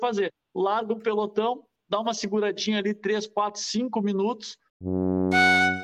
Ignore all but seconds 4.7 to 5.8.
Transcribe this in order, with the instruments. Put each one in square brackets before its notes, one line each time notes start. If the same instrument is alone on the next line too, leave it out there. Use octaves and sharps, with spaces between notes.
[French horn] F#2
[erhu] F#5